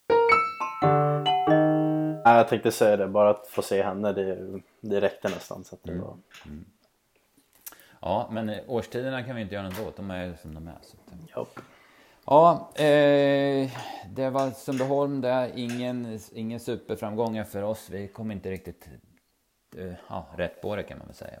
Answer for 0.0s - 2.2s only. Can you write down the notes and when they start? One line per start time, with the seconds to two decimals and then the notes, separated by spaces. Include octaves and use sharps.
0.10 A#4 A#5
0.29 E6 C#7
0.60 A5 C6
0.82 D3 D4 G4 F#5
1.26 F#5 A5 F#7
1.47 D#3 G#4 D#5